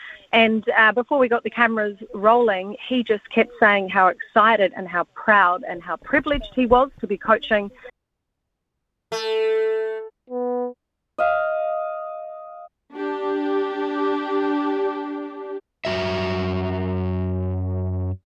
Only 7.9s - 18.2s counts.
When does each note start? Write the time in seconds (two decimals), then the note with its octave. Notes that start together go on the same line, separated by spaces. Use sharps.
9.12 A3
10.30 B3
11.18 D#5 F5
12.92 D4 G4
15.85 F#2 D#3 F#4 E5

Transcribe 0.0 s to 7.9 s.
And uh, before we got the cameras rolling, he just kept saying how excited and how proud and how privileged he was to be coaching